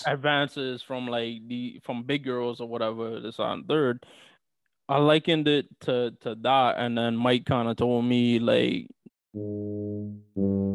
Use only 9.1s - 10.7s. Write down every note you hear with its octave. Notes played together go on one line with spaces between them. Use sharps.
G#2
G2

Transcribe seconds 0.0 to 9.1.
advances from like the from big girls or whatever this on third. I likened it to to that and then mike kind of told me like